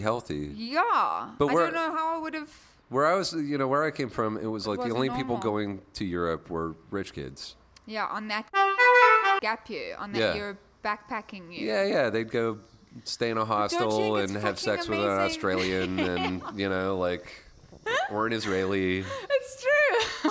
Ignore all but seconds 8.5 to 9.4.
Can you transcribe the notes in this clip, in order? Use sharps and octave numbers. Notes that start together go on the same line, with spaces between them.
G4
B4
B4
A4
G4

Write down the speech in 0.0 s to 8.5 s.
healthy. Yeah. But I don't know how I would have. Where I was, you know, where I came from, it was like the wasn't only people going to Europe were rich kids. Yeah, on that